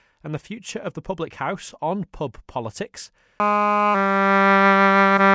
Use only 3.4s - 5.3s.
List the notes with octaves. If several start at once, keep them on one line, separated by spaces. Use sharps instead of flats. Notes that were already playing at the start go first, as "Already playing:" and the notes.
Already playing: G#3
G3
G3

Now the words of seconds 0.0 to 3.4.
and the future of the public house on pub politics